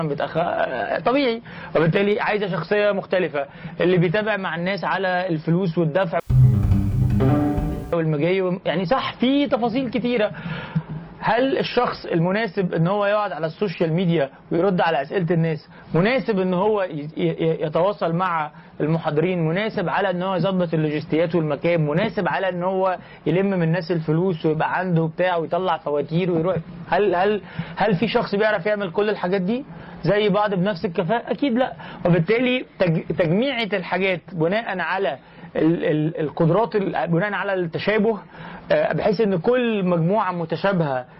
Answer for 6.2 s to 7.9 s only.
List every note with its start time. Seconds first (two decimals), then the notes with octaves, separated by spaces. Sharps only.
6.30 C3
6.43 G#2
6.53 G2
6.63 F2
6.71 G2
6.91 C3
7.01 G2
7.10 G#2
7.20 C3
7.28 D3
7.57 D#3
7.72 D3